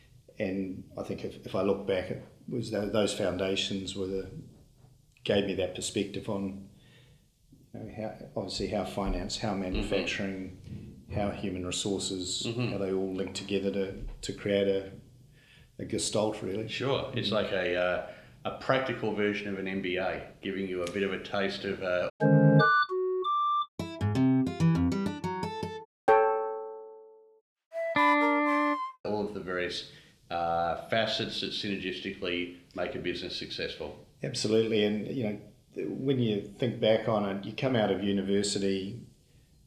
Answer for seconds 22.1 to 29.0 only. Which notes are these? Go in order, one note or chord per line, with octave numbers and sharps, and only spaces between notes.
D3 D#3 G#3 C#4 C5
D6 F#6
F#4
D6
E4
G#2
C3
F4
E3
F2
G3
D4
F#3
A4
A4
A4 C#5 G5
E5
D4 B5
A#4
C6